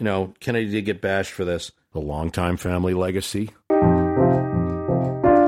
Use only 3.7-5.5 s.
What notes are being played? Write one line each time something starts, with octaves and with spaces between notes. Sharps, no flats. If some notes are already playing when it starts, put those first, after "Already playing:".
Already playing: D#4 G4
F2
C3 F3
F2
C3 F3
D4 F4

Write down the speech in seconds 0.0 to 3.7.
know, Kennedy did get bashed for this. The longtime family legacy,